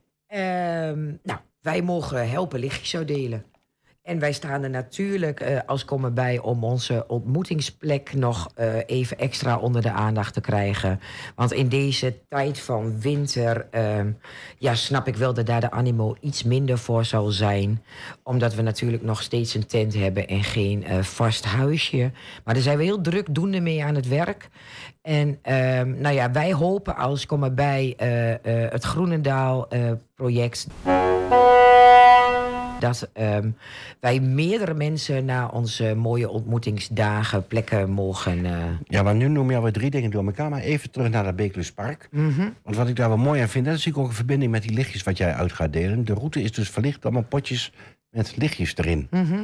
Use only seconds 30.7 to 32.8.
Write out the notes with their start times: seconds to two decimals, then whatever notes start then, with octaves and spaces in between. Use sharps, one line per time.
30.86 F#2
31.32 B3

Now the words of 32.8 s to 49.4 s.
dat ehm, wij meerdere mensen naar onze mooie ontmoetingsdagen, plekken mogen. Ja, maar nu noem je alweer drie dingen door elkaar. Maar even terug naar dat Beekluspark. Want wat ik daar wel mooi aan vind, dat zie ik ook een verbinding met die lichtjes wat jij uit gaat delen. De route is dus verlicht, allemaal potjes met lichtjes erin.